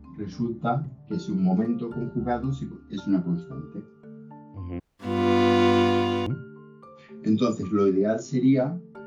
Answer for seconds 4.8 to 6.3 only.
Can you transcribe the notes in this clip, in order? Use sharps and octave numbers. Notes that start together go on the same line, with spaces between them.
G2 B3 F4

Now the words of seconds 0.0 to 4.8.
resulta que su momento conjugado es una constante.